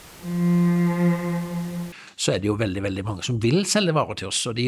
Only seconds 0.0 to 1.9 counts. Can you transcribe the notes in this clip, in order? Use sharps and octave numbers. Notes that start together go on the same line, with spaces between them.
F3